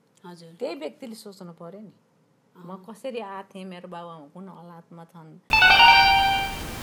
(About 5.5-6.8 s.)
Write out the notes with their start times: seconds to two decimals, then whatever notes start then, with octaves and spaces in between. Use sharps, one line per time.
5.53 A5
5.62 F#5
5.71 G5
5.79 A#5
5.88 G5